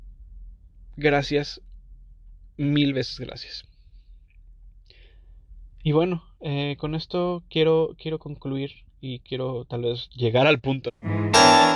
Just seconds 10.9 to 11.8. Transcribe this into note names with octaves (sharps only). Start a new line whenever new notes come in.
G#2 E3 G#3
E3 B3 D4 A#4 C#5 G5 A5